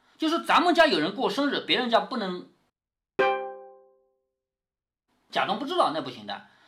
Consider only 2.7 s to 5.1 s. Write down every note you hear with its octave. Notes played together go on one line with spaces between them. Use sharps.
G4 C5 G5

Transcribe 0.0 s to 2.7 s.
就是咱们家有人过生日，别人家不能